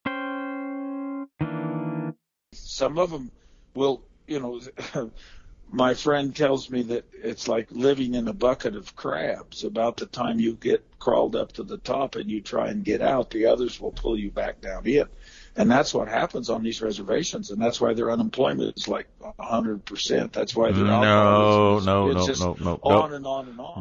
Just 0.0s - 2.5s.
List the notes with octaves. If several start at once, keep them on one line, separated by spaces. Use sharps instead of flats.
C#4 C5 G5
D#3 E3 A#3 D4